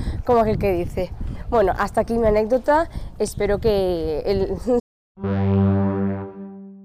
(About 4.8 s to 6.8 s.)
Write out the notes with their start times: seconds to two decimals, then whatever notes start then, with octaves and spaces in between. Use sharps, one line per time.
5.23 G2 G3